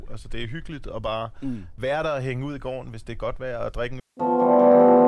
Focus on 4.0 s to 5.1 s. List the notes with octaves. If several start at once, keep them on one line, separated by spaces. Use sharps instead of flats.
F3 A3 B3
E3 G3
E3 G3
E3
F3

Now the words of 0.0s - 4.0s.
Altså, det er hyggeligt at bare Mm. være der og hænge ud i gården, hvis det er godt vejr, og drikke en